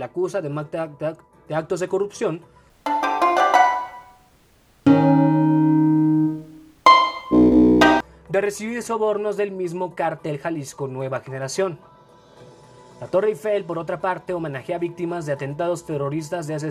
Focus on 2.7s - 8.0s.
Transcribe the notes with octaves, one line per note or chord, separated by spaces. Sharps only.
D4
D3 G4
F4
G4 D5 F#5
F#5 B5
D#3 C#4
C6
B1
B1
D#4 G4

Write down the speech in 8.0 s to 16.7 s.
de recibir sobornos del mismo cártel Jalisco Nueva Generación. La Torre Eiffel, por otra parte, homenajea a víctimas de atentados terroristas de hace